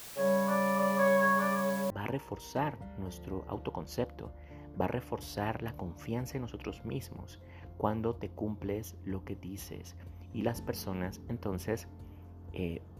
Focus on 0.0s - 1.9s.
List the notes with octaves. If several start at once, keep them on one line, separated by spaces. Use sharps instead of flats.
C#3 G3 C#5
D5
D5
C#5
C#5
D5
C#5
C#5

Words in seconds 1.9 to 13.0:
va a reforzar nuestro autoconcepto, va a reforzar la confianza en nosotros mismos cuando te cumples lo que dices. Y las personas entonces eh,